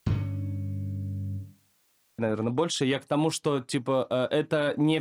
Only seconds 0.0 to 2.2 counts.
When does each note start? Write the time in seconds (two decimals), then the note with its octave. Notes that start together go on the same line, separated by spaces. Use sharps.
0.06 G2 D3 C#4